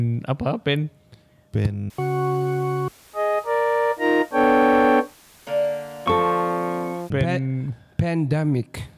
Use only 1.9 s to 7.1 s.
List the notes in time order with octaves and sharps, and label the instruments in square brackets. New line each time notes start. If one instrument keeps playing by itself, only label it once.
[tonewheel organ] C#3 F#4 F#5 C#6
[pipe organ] G#4 D#5
A#4 D5
D#4 F4 A#4 A#5
B3 D4 A4 C#5 G5
[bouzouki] D3 A#3
[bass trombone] F3 [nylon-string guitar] C4 A4 [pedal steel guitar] C#6